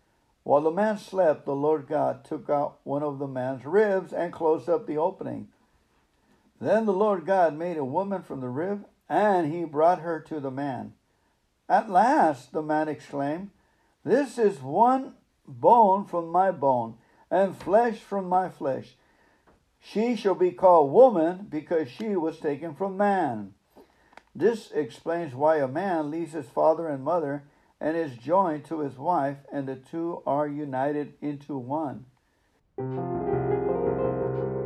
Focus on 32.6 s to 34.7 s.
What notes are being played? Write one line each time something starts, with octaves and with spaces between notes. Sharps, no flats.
C3 G4
F3
F4
C2
G#4
G4
C2
C3 G#4
F3 C5
A#4
C2
C5
C2
C3
G3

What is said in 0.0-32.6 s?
While the man slept, the Lord God took out one of the man's ribs and closed up the opening. Then the Lord God made a woman from the rib, and he brought her to the man. At last, the man exclaimed, This is one bone from my bone, and flesh from my flesh. She shall be called woman because she was taken from man. This explains why a man leaves his father and mother and is joined to his wife, and the two are united into one.